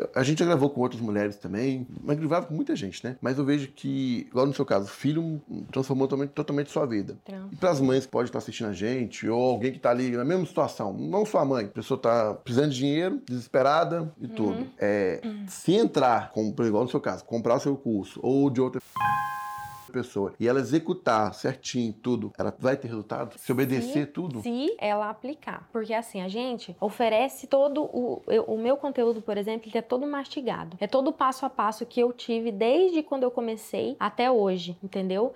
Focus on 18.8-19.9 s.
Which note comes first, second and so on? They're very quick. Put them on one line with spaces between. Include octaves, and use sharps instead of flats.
C6 G#5 G6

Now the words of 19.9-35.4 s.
pessoa e ela executar certinho tudo, ela vai ter resultado? Se obedecer tudo? Se ela aplicar. Porque assim, a gente oferece todo o. o meu conteúdo, por exemplo, ele é todo mastigado. É todo passo a passo que eu tive desde quando eu comecei até hoje, entendeu?